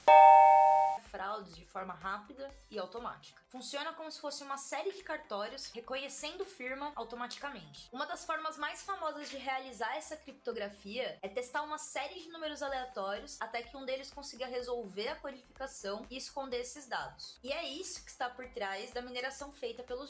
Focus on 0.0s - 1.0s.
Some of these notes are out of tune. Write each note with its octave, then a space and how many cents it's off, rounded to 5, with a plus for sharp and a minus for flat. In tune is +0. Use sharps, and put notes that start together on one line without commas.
D#5 -40 G5 -5 A#5 -20